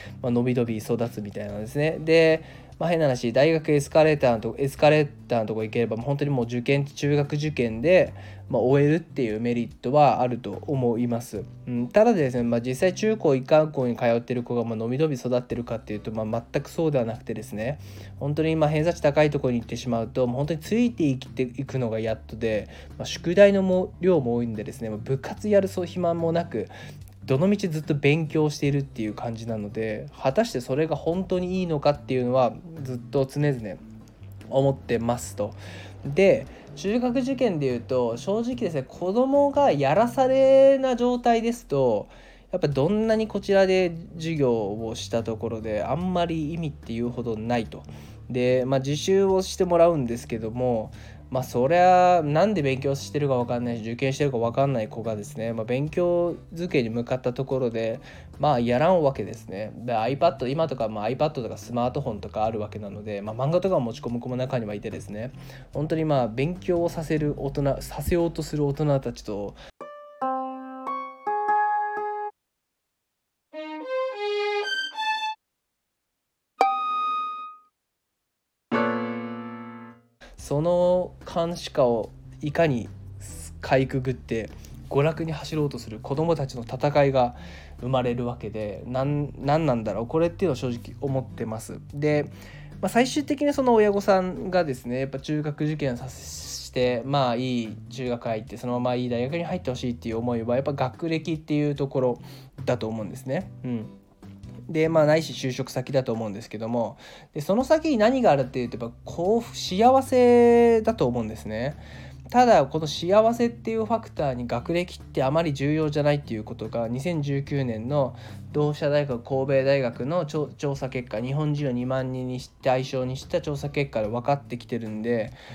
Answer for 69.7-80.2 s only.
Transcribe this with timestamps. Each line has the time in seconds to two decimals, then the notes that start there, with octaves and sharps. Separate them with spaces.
69.81 D5
70.21 C4
70.87 C#6
71.27 G#4
71.48 G#4
71.97 G#4
73.54 D#4
73.84 C5
74.16 G#4
74.65 G6
74.95 A5
76.61 G5 D#6
78.72 A#2 B3 A4 C#5 D5 F#6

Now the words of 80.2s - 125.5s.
その監視下をいかにかいくぐって娯楽に走ろうとする子どもたちの戦いが生まれるわけで何なんだろうこれっていうのは正直思ってます。で、まあ、最終的にその親御さんがですねやっぱ中学受験させてまあいい中学入ってそのままいい大学に入ってほしいっていう思いはやっぱ学歴っていうところだと思うんですね。うんでまあないし就職先だと思うんですけどもでその先に何があるっていうとやっぱ幸福幸せだと思うんですね。ただこの幸せっていうファクターに学歴ってあまり重要じゃないっていうことが2019年の 同志社大学神戸大学の調査結果日本人を2万人に対象にした調査結果で分かってきてるんで、